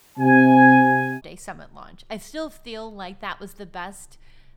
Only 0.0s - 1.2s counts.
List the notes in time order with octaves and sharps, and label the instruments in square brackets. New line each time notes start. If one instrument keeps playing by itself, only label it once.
[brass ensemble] C3 G#5